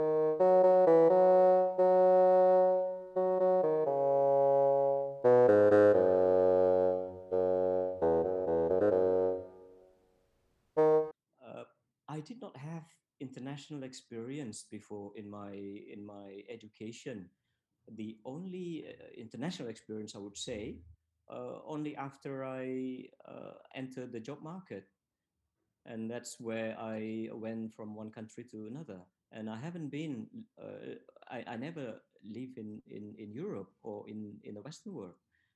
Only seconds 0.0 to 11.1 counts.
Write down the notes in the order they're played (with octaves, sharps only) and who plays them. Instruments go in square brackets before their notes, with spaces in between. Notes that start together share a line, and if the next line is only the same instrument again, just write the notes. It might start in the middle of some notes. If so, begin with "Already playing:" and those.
Already playing: [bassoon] D#3
F#3
F#3
E3
F#3
F#3
F#3
F#3
D#3
C#3
B2
G#2
G#2
F#2
F#2
E2
F#2
E2
F#2
G#2
F#2
D#3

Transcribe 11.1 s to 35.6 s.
uh, i did not have international experience before in my in my education the only uh, international experience i would say uh, only after i uh, entered the job market and that's where i went from one country to another and I haven't been. Uh, I, I never live in, in, in Europe or in, in the Western world.